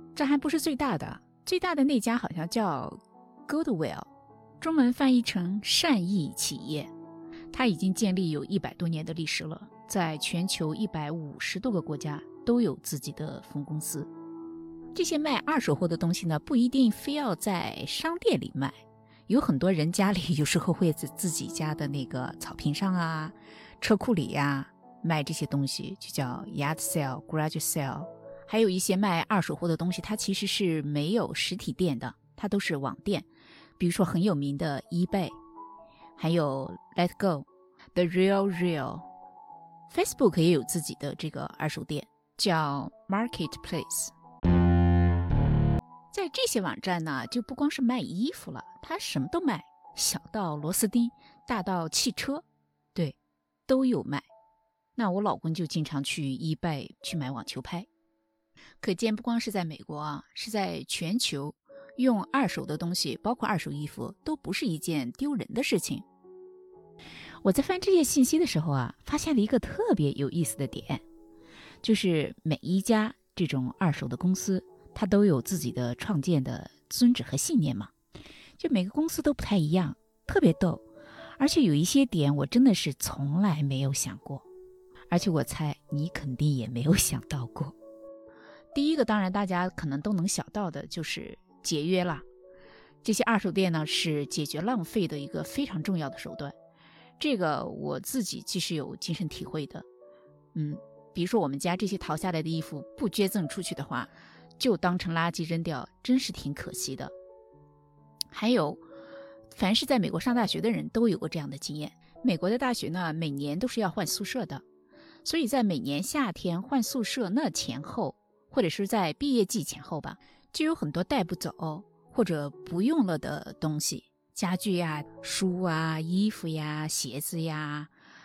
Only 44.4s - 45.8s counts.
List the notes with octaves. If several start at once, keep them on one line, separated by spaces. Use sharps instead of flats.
F2
D1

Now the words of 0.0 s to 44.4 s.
这还不是最大的，最大的那家好像叫 Goodwill，中文翻译成善意企业。它已经建立有一百多年的历史了，在全球一百五十多个国家都有自己的分公司。这些卖二手货的东西呢，不一定非要在商店里卖，有很多人家里有时候会在自己家的那个草坪上啊、车库里呀 卖这些东西，就叫 yard sale、garage sale。还有一些卖二手货的东西，它其实是没有实体店的，它都是网店，比如说很有名的 eBay，还有 Let Go、The Real Real。Facebook 也有自己的这个二手店，叫 Marketplace。